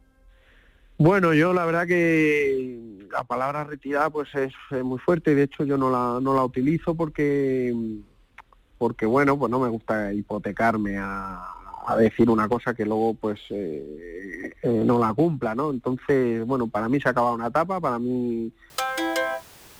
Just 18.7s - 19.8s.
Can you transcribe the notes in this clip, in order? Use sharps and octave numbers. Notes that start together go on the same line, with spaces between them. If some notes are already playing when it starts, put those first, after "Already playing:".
C4
E4
C4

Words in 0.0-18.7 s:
Bueno, yo la verdad que la palabra retirada pues es, muy fuerte, de hecho yo no la, no la utilizo porque porque bueno, pues no me gusta hipotecarme a, decir una cosa que luego pues eh, eh, no la cumpla, ¿no? Entonces, bueno, para mí se ha acabado una etapa, para mí